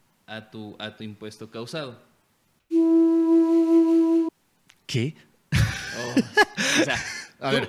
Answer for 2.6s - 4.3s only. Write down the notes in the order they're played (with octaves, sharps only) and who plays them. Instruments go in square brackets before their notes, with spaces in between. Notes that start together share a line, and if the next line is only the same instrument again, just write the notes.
[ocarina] E4